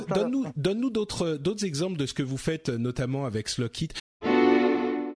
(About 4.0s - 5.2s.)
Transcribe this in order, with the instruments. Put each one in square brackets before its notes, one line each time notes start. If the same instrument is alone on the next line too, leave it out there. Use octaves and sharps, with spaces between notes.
[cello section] B3 D4 F4 F#4 A4